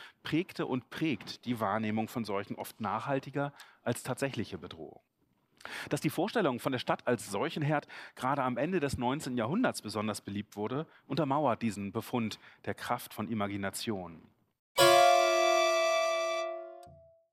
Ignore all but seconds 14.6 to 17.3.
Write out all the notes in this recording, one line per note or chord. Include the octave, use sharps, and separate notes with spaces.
F4 C#5 E5 B5 D6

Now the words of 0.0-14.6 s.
prägte und prägt die Wahrnehmung von Seuchen oft nachhaltiger als tatsächliche Bedrohung. Dass die Vorstellung von der Stadt als Seuchenherd gerade am Ende des 19. Jahrhunderts besonders beliebt wurde, untermauert diesen Befund der Kraft von Imagination.